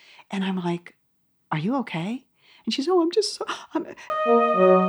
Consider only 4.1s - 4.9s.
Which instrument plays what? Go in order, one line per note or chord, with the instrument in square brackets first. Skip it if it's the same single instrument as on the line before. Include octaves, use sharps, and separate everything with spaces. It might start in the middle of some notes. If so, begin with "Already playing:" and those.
Already playing: [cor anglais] D#5
[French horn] A#3
F#3